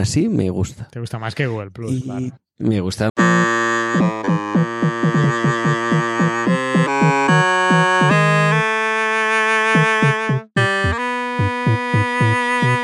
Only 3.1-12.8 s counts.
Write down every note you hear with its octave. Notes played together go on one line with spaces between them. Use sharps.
A#2 F3
E3
A2 F3
G2
G#2 E3
A#2 E3
D#3
D#3
D3
C#3
C#3
D3
D#3
E3
C3 F3
E3
C#3
D#3
D#3 F#3
E3
D3
D#3 G#3
A3
D#3
C#3
C3
A#2 G3
E2
A#3
B3
G2
A2
G#2
A2
B2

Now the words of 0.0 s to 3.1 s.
así me gusta. Te gusta más que Google Plus, Y claro. Me gusta